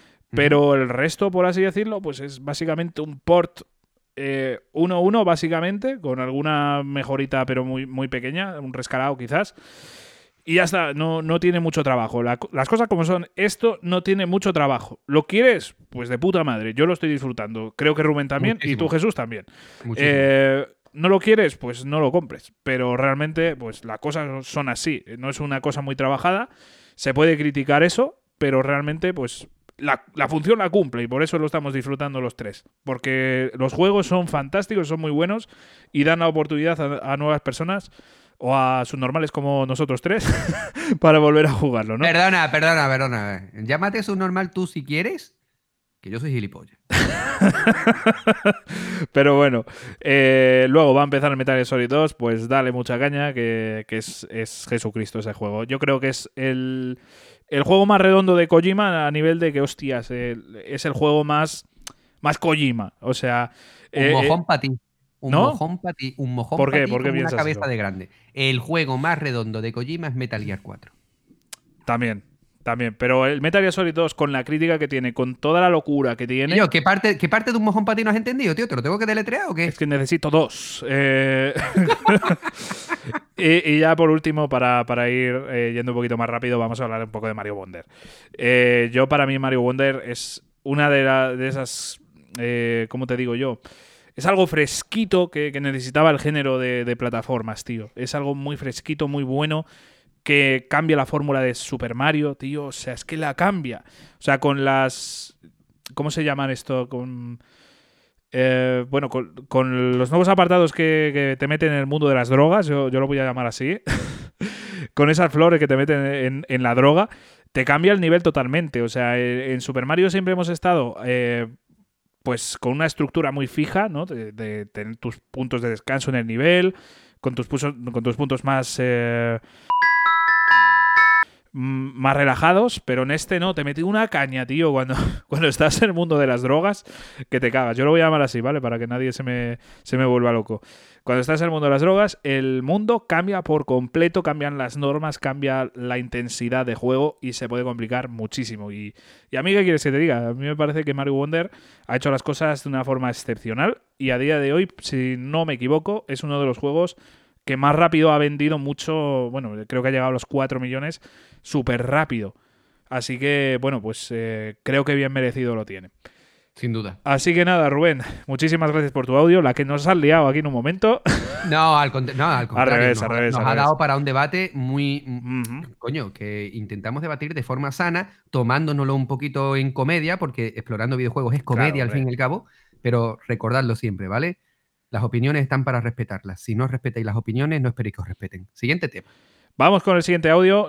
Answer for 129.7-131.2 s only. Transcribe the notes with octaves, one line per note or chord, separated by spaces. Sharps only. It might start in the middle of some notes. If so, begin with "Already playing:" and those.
Already playing: B5
G#6 B6
E6
A6
G#6
B5 A6
E6 A6 C#7